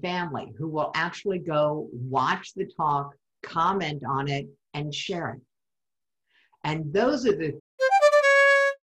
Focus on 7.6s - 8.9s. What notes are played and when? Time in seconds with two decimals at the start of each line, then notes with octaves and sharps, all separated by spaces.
7.80 C5
7.90 G5
8.01 D5
8.11 D5
8.22 C#5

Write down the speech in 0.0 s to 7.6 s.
family who will actually go watch the talk, comment on it, and share it. And those are the